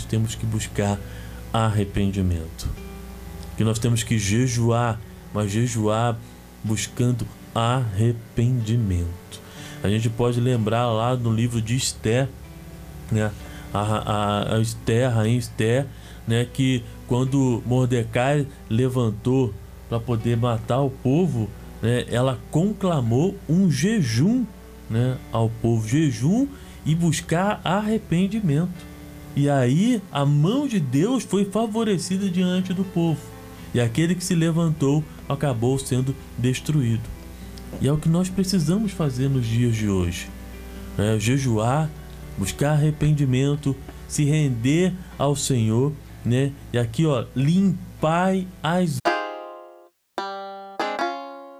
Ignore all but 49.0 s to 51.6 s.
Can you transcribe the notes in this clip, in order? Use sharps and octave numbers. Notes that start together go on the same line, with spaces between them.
D#4 F4 G4 G#4 C5
G3
G#3 C4 D4 G#4
C#4 F4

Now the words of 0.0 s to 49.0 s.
temos que buscar arrependimento. Que nós temos que jejuar, mas jejuar buscando arrependimento. A gente pode lembrar lá no livro de Esté, né? A, a, a Esther, a rainha né? Que quando Mordecai levantou para poder matar o povo, né? Ela conclamou um jejum, né? Ao povo, jejum e buscar arrependimento. E aí a mão de Deus foi favorecida diante do povo. E aquele que se levantou acabou sendo destruído. E é o que nós precisamos fazer nos dias de hoje: né? jejuar, buscar arrependimento, se render ao Senhor, né? E aqui, ó, limpai as